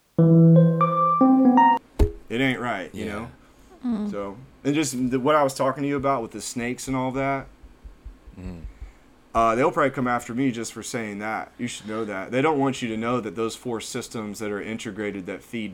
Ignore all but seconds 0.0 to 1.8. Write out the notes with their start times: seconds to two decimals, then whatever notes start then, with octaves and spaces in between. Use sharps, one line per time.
0.19 E3
0.56 C5
0.81 D6
1.21 C4
1.45 B3
1.57 A#5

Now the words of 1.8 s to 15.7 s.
it ain't right, you Yeah. know? So, and just the, what I was talking to you about with the snakes and all that, Mhm. uh, they'll probably come after me just for saying that. You should know that. They don't want you to know that those four systems that are integrated that feed